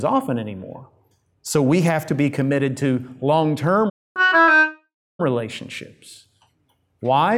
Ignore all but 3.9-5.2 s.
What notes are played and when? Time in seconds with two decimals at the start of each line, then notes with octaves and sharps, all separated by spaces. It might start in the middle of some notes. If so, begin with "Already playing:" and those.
4.18 F#4
4.33 E4
4.48 D#4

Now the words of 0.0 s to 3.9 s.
often anymore. So we have to be committed to long-term